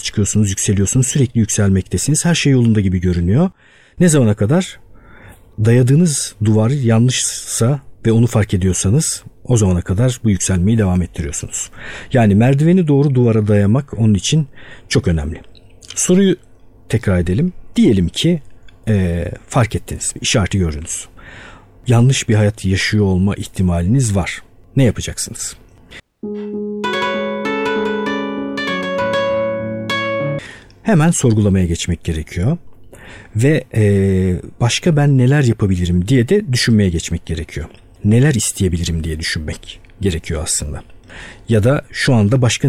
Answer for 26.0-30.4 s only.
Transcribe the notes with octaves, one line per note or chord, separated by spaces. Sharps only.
G#3
G#3
F#4 B4
C#5
B4
G#3
C#4 A4
B4
G#3
B4
C#4 D5
C#4
D5
F#3 C#5
C#5
A2 B4
C#5
A2
A2
E4 C#5
D3